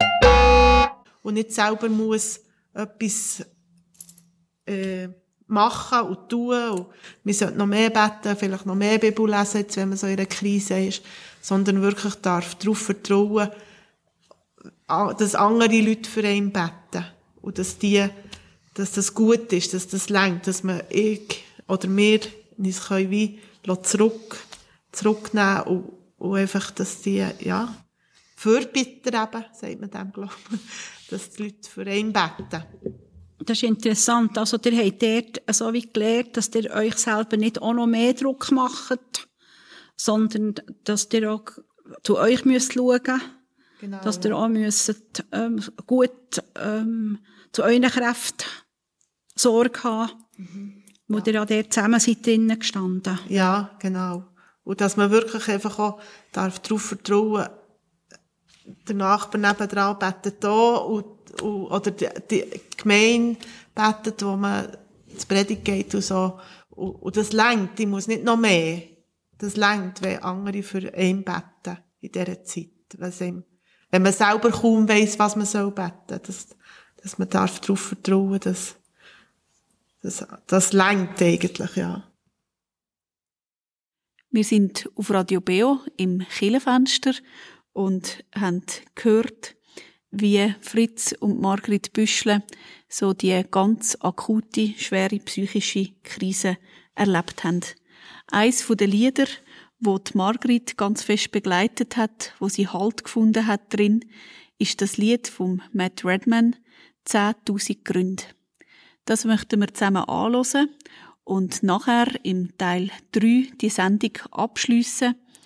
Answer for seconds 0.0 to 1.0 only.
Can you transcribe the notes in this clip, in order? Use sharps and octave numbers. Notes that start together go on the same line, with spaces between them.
F5
B1 B3 C5 G#5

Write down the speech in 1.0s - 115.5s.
und nicht selber muss etwas, äh, machen und tun. Und wir sollten noch mehr beten, vielleicht noch mehr Bibel lesen, jetzt, wenn man so in einer Krise ist. Sondern wirklich darf darauf vertrauen, dass andere Leute für einen beten. Und dass die, dass das gut ist, dass das längt, dass man ich oder wir uns können wie zurück, zurücknehmen und, und einfach, dass die, ja, Fürbitter eben, sagt man dem, glaube ich, dass die Leute für einen beten das ist interessant. Also, ihr habt dort so wie gelernt, dass ihr euch selber nicht auch noch mehr Druck macht, sondern dass ihr auch zu euch müsst schauen genau, dass ihr auch müsst, ähm, gut ähm, zu euren Kräften Sorge haben, mhm. wo ja. ihr auch dort zusammen seid drinnen gestanden. Ja, genau. Und dass man wirklich einfach auch darf darauf vertrauen der Nachbar nebenan betet da und oder die, die Gemeinde betet, wo man zu Predigt geht und so. Und, und das längt, ich muss nicht noch mehr. Das längt, wenn andere für einen beten in dieser Zeit. Wenn, wenn man selber kaum weiss, was man soll beten, dass, dass man darf darauf vertrauen, dass, das, das längt eigentlich, ja. Wir sind auf Radio Beo im Kirchenfenster und haben gehört, wie Fritz und Margrit Büschle so die ganz akute, schwere psychische Krise erlebt haben. Eins den Lieder, wo die Margrit ganz fest begleitet hat, wo sie Halt gefunden hat drin, ist das Lied vom Matt Redman 10.000 Gründe. Das möchten wir zusammen anhören und nachher im Teil 3 die Sendung abschliessen